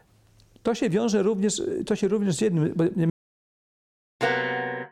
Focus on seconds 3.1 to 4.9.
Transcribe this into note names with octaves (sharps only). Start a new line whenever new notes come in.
C3 F#3 A#3 B3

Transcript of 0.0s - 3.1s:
To się wiąże również, to się również z jednym, bo